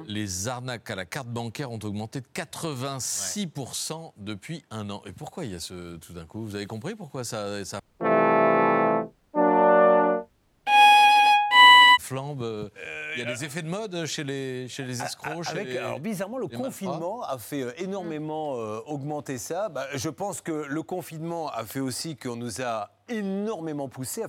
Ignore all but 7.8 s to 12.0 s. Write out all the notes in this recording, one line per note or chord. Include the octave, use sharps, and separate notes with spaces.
C3 E3 F3 G3 A3
F#3 A#3 D4
G#5
B5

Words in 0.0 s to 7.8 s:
Les arnaques à la carte bancaire ont augmenté de 86% depuis un an. Et pourquoi il y a ce tout d'un coup Vous avez compris pourquoi ça, ça